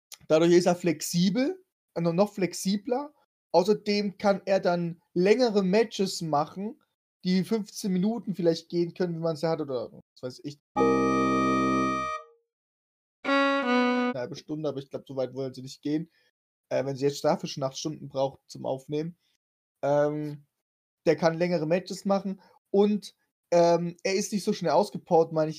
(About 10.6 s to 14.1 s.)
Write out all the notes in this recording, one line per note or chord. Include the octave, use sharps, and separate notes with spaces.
C2 A#4 D#5 G#5 D6
C#4
B3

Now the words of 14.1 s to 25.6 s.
eine halbe Stunde, aber ich glaube, so weit wollen sie nicht gehen. Äh, wenn sie jetzt dafür schon acht Stunden braucht zum Aufnehmen. Ähm, der kann längere Matches machen und ähm, er ist nicht so schnell ausgepowert, meine ich.